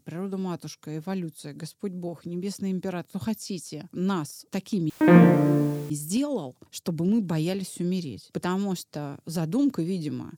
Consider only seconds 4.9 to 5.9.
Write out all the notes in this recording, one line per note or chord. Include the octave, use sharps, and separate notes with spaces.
D#4
F3
A#3
D3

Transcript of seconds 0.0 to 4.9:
природа-матушка, эволюция, Господь Бог, Небесный Император, кто хотите, нас такими